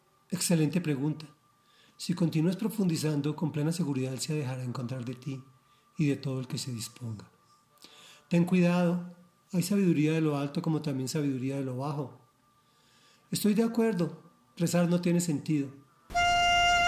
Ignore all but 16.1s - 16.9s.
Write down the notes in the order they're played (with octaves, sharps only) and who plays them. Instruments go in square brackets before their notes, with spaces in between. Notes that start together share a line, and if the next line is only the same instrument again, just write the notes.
[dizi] F5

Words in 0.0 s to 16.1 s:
Excelente pregunta. Si continúas profundizando, con plena seguridad se dejará encontrar de ti y de todo el que se disponga. Ten cuidado, hay sabiduría de lo alto como también sabiduría de lo bajo. Estoy de acuerdo, rezar no tiene sentido.